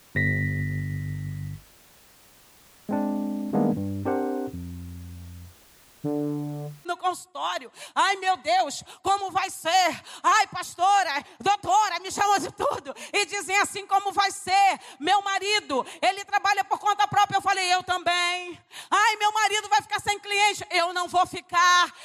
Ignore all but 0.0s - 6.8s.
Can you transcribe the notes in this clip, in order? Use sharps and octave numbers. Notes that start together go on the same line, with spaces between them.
G1 A#6 B6
G#3 C4 D4
D#3 G3 G#3 A#3 B3 D4
G2
C4 D4 G4 A#4 C5 F#5
F2
D3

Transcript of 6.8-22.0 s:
no consultório: ai meu Deus, como vai ser? Ai, pastora, doutora, me chamam de tudo, e dizem assim: como vai ser? Meu marido, ele trabalha por conta própria. Eu falei: eu também. Ai, meu marido vai ficar sem cliente, eu não vou ficar.